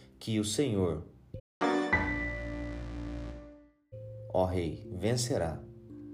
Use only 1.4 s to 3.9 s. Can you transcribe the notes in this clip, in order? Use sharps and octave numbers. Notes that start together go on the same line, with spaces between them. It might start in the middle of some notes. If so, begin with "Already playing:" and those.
F#3 A#3 B3 D4 F#4 A6
A#1 B6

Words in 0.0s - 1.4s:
que o Senhor,